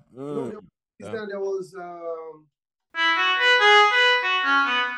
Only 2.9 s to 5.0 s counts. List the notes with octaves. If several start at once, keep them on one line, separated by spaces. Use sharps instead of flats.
E4
F#4
B4
G#4
B4
F#4
C#4
B3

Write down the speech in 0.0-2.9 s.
No, Mm, there was Kiss yeah. Daniel. There was. Um,